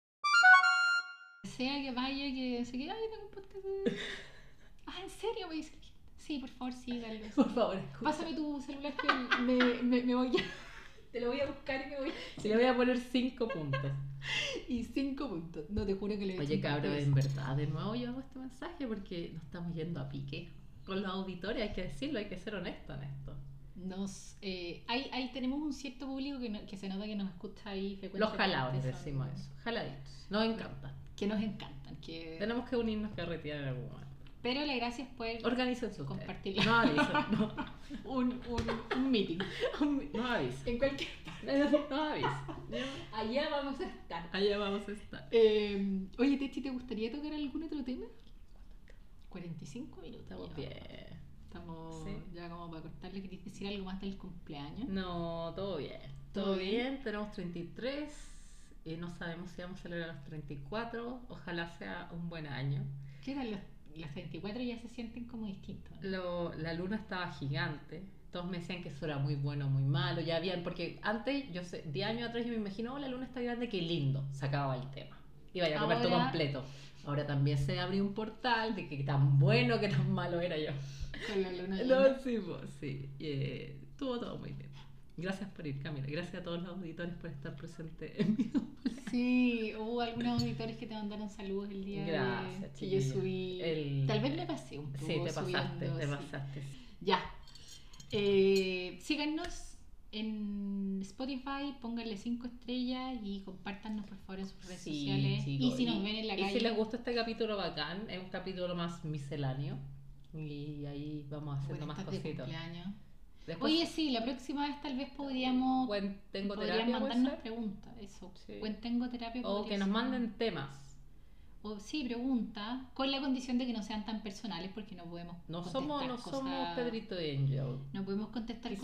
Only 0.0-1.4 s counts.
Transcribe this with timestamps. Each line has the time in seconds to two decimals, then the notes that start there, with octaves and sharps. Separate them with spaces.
0.24 D6
0.34 F6
0.44 F#5
0.53 C#6
0.63 F6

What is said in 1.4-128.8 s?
sea que vaya, que se quede, ay, tengo un podcast. de-". ah, ¿en serio? Me dice, sí, por favor, sí, dale. Por favor, escucha. Pásame tu celular que me, me, me voy a... Te lo voy a buscar y me voy Si le voy a poner cinco puntos. Y cinco puntos. No, te juro que le Oye, cabrón, en verdad, de nuevo yo hago este mensaje porque nos estamos yendo a pique. Con los auditores hay que decirlo, hay que ser honesto en esto. Nos, eh, ahí, ahí tenemos un cierto público que, no- que se nota que nos escucha ahí Los frecuentemente. jalados son- decimos eso. Jaladitos. Nos encanta. Que nos encantan. Que... Tenemos que unirnos carretear en algún momento. Pero la gracia es poder. Compartirla. No avisen. No, un, un, un meeting. no avisen. En cualquier No avisen. Allá vamos a estar. Allá vamos a estar. Eh, oye, Techi, ¿te gustaría tocar algún otro tema? 45 minutos. Estamos bien. Estamos Sí. ya como para cortarle. ¿Querías decir algo más del cumpleaños? No, todo bien. ¿Todo Todo bien? bien, tenemos 33 y no sabemos si vamos a celebrar los 34. Ojalá sea un buen año. ¿Qué tal? Los, los 34 ya se sienten como distintos. ¿no? Lo- la luna estaba gigante. Todos me decían que eso era muy bueno, muy malo. Ya habían, porque antes, yo sé, 10 años atrás yo me imagino, oh, la luna está grande, qué lindo. Sacaba el tema. Iba a ir a comer todo completo. Ahora también se abrió un portal de que tan bueno, que tan malo era yo. Con la luna. No, sí, pues, sí. Y, eh, estuvo todo muy bien. Gracias por ir, Camila. Gracias a todos los auditores por estar presentes en mi. Sí, hubo algunos auditores que te mandaron saludos el día Gracias, de, que yo subí. El- Tal vez me pasé un poco. Sí, te pasaste, subiendo, te sí. pasaste. Ya. Eh, síganos en Spotify, pónganle 5 estrellas y compártanos por favor en sus redes Sí, sociales. chicos, y si nos ven en la y calle. si les gusta este capítulo bacán, es un capítulo más misceláneo. Y ahí vamos haciendo bueno, más cositas. Después, Oye, sí, la próxima vez tal vez podríamos. Tengo podrían terapia, puede mandarnos preguntas. Eso. Sí. Buen tengo terapia. O que nos manden temas. O sí, preguntas. Con la condición de que no sean tan personales porque no podemos. No contestar somos, no cosas- somos Pedrito Angel. No podemos contestar Quizás